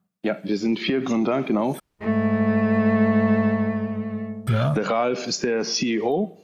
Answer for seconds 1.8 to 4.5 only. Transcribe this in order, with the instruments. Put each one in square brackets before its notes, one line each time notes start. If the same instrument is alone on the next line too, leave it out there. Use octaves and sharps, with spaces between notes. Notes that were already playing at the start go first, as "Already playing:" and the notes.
[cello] G#2 A3